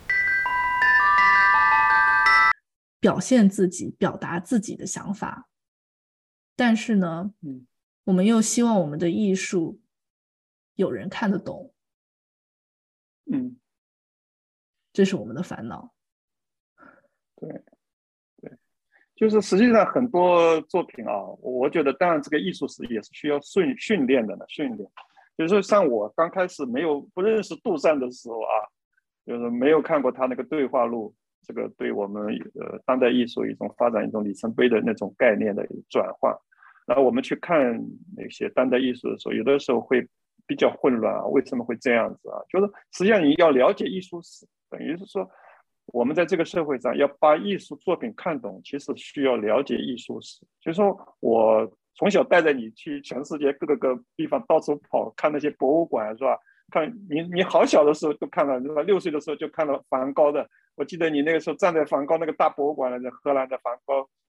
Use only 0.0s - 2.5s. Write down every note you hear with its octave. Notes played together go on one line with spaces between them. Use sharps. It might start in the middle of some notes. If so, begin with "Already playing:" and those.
G6 B6
G6
B5
B5
B5 A6
D6
B5 B6
G6
A5
A5
G6
G6
E6 B6